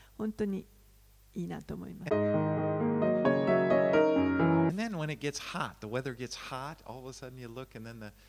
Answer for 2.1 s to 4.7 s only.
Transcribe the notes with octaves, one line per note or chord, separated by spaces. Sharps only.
G#2 D#5
D#3
D#3
A#3
F#3 D#5
C#3 C#5
F#3 E5
C#4 D#5
D#4 A#4
F#2
E3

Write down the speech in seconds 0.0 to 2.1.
本当にいいなと思います。